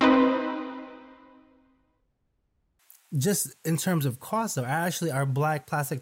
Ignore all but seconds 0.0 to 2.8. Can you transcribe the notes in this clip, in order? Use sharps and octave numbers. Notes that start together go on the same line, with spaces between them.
C4 D#4 B4